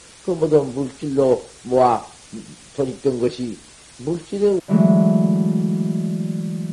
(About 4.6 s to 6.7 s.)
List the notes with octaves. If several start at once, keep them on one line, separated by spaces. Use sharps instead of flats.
D3 E3 F#3 G#3 A3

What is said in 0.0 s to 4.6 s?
그 모두 물질로 모아 조직된 것이, 물질의